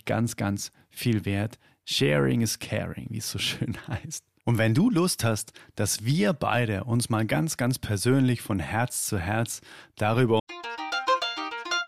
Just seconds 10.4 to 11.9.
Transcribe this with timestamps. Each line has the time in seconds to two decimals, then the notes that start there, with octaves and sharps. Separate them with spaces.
10.49 F4
10.64 A#3
10.78 D#4 G4
10.92 C4 F5
11.07 F4 C5
11.22 A#3 F5
11.36 D#4 G4
11.51 A#3
11.65 F4
11.71 F5